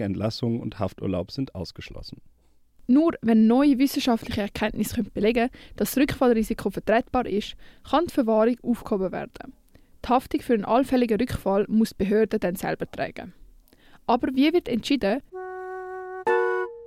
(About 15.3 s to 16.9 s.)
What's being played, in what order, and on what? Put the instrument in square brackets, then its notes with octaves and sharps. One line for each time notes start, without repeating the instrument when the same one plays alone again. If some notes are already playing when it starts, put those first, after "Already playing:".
[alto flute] F#4
[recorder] F#4 [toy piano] A#4 [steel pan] A5 [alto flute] B5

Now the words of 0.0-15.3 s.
Entlassungen und Hafturlaub sind ausgeschlossen. Nur wenn neue wissenschaftliche Erkenntnisse belegen können, dass das Rückfallrisiko vertretbar ist, kann die Verwahrung aufgehoben werden. Die Haftung für einen allfälligen Rückfall muss die Behörde dann selber tragen. Aber wie wird entschieden,